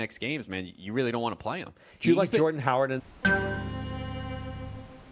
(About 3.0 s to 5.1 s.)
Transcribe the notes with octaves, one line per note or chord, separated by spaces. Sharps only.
D2 G#2 F3 G3 C4 G6